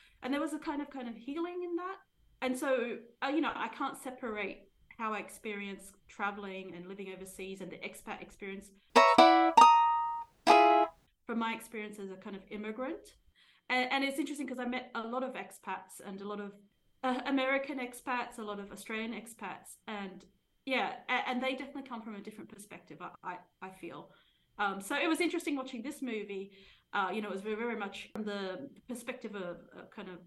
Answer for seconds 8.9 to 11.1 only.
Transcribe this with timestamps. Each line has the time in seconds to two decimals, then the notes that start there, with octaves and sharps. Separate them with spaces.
8.96 B4 C#5 E5 A#5
9.18 E4 D5 E5 F#5
9.57 A#5 D#6
10.47 E4 F4 G#4 E5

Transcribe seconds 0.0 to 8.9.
And there was a kind of kind of healing in that. And so, uh, you know, I can't separate how I experience traveling and living overseas and the expat experience